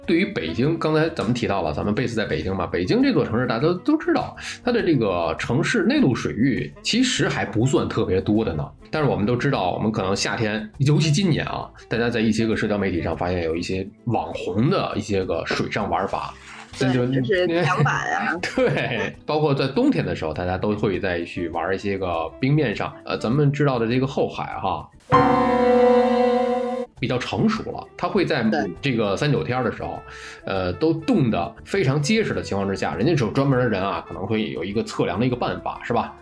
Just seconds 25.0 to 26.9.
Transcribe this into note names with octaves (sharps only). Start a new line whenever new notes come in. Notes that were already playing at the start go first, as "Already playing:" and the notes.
C#2 A#3 B3 B4 C5 C6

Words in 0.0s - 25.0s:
对于北京，刚才咱们提到了，咱们 base 在北京嘛，北京这座城市大家都都知道，它的这个城市内陆水域其实还不算特别多的呢。但是我们都知道，我们可能夏天，尤其今年啊，大家在一些个社交媒体上发现有一些网红的一些个水上玩法，对，就是桨板啊， 对，包括在冬天的时候，大家都会再去玩一些个冰面上。呃，咱们知道的这个后海哈。